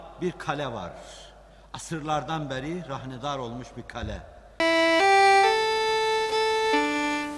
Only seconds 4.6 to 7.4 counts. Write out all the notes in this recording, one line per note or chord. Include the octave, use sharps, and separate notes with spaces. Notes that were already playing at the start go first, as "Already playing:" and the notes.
Already playing: E4
G4
A4
A4
D4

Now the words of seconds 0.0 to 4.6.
bir kale var. Asırlardan beri rahnedar olmuş bir kale.